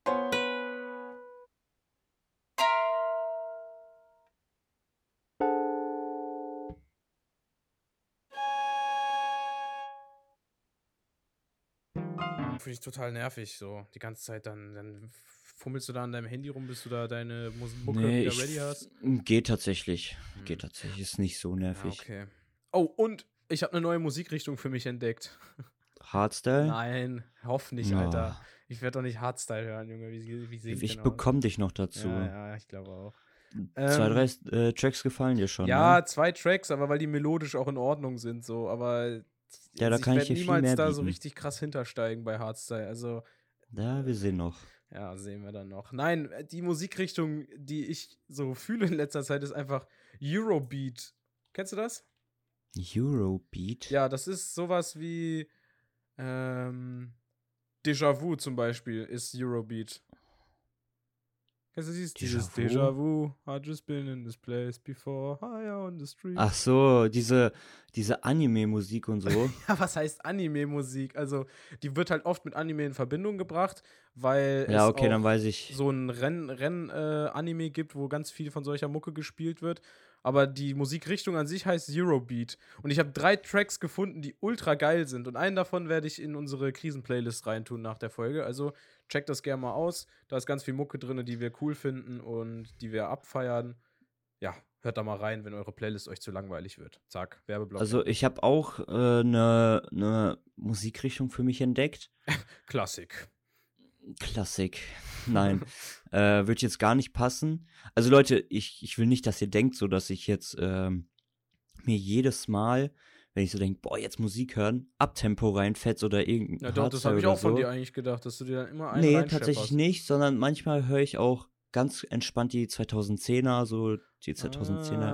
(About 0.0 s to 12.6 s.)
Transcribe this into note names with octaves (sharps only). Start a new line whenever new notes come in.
B3 F4 C5 C#5 G#5
B4
A#4 E5 A#5 C6
D4 G#4 A4 C5 F#5 A5
C#5 G#5
D#3 F3 G3
F5 C6 D#6
F#2 B2 D3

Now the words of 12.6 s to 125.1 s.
finde ich total nervig. So, die ganze Zeit dann, dann fummelst du da an deinem Handy rum, bis du da deine Mucke Nee, wieder ready hast. geht tatsächlich. Hm. Geht tatsächlich. Ist nicht so Ja, nervig. okay. Oh, und ich habe eine neue Musikrichtung für mich entdeckt. Hardstyle? Nein, hoff nicht, Ja. Alter. Ich werde doch nicht Hardstyle hören, Junge. Wie, wie ich Ich bekomme dich noch dazu. Ja, ja, ich glaube auch. Zwei, Ähm, drei äh, Tracks gefallen dir schon. Ja, Ne? zwei Tracks, aber weil die melodisch auch in Ordnung sind, so. Aber Ja, da ich kann ich dir viel niemals mehr da so bieten. richtig krass hintersteigen bei Hardstyle. Also, Ja, wir sehen noch. ja, sehen wir dann noch. Nein, die Musikrichtung, die ich so fühle in letzter Zeit, ist einfach Eurobeat. Kennst du das? Eurobeat? Ja, das ist sowas wie ähm, Déjà-vu zum Beispiel ist Eurobeat. Kennst du dieses? Dieses Déjà-vu? Déjà-vu, I just been in this place before, higher on the street. Ach so, diese, diese Anime-Musik und so. Ja, was heißt Anime-Musik? Also, die wird halt oft mit Anime in Verbindung gebracht, weil ja, es okay, auch dann weiß ich. so ein Renn-Anime Renn, äh, gibt, wo ganz viel von solcher Mucke gespielt wird. Aber die Musikrichtung an sich heißt Eurobeat. Und ich habe drei Tracks gefunden, die ultra geil sind. Und einen davon werde ich in unsere Krisen-Playlist reintun nach der Folge. Also checkt das gerne mal aus. Da ist ganz viel Mucke drin, die wir cool finden und die wir abfeiern. Ja, hört da mal rein, wenn eure Playlist euch zu langweilig wird. Zack, Werbeblock. Also ich habe auch eine äh, ne, ne Musikrichtung für mich entdeckt. Klassik. Klassik. Nein, äh, wird jetzt gar nicht passen. Also Leute, ich, ich will nicht, dass ihr denkt, so dass ich jetzt ähm, mir jedes Mal, wenn ich so denke, boah, jetzt Musik hören, Abtempo reinfetzt oder irgendein Ja, doch, das habe ich auch von so. dir eigentlich gedacht, dass du dir dann immer einen Nee, tatsächlich nicht, sondern manchmal höre ich auch ganz entspannt die 2010er, so die 2010er